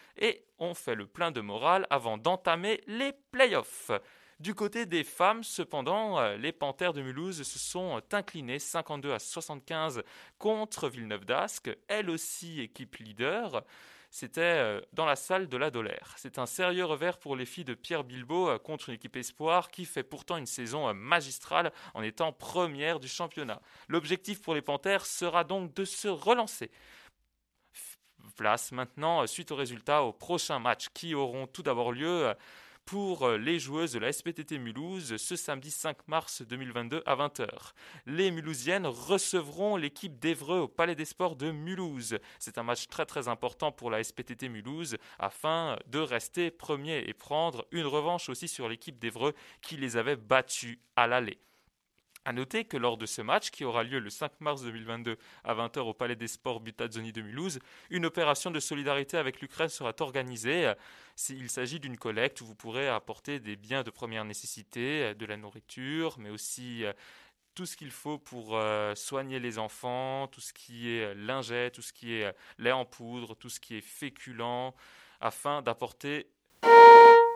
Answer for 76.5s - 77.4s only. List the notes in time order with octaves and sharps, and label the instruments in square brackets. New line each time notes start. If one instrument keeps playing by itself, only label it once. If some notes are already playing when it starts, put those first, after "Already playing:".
[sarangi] A#4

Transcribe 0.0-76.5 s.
et ont fait le plein de morale avant d'entamer les playoffs. Du côté des femmes, cependant, euh, les Panthères de Mulhouse se sont inclinées 52 à 75 contre Villeneuve d'Ascq, elle aussi équipe leader. C'était euh, dans la salle de la Dolère. C'est un sérieux revers pour les filles de Pierre Bilbao euh, contre une équipe espoir qui fait pourtant une saison magistrale en étant première du championnat. L'objectif pour les Panthères sera donc de se relancer place maintenant, suite aux résultats, aux prochains matchs qui auront tout d'abord lieu pour euh, les joueuses de la SPTT Mulhouse ce samedi 5 mars 2022 à 20h. Les Mulhousiennes recevront l'équipe d'Evreux au Palais des Sports de Mulhouse. C'est un match très très important pour la SPTT Mulhouse afin de rester premier et prendre une revanche aussi sur l'équipe d'Evreux qui les avait battus à l'aller. A noter que lors de ce match, qui aura lieu le 5 mars 2022 à 20h au Palais des Sports Butazzoni de Mulhouse, une opération de solidarité avec l'Ukraine sera organisée. Il s'agit d'une collecte où vous pourrez apporter des biens de première nécessité, de la nourriture, mais aussi euh, tout ce qu'il faut pour euh, soigner les enfants, tout ce qui est linget, tout ce qui est lait en poudre, tout ce qui est féculent, afin d'apporter